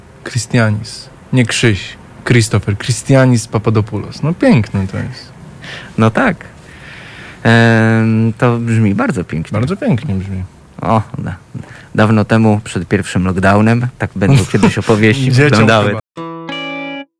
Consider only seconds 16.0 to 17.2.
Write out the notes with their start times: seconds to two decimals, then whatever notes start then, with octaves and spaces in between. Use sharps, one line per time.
16.17 E3
16.49 C#4 D5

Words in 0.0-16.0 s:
Christianis. Nie Krzyś. Christopher. Christianis Papadopoulos. No piękne to jest. No tak. Em, to brzmi bardzo pięknie. Bardzo pięknie brzmi. O, da, dawno temu, przed pierwszym lockdownem, tak będą kiedyś opowieści Dzieciom wyglądały, chyba.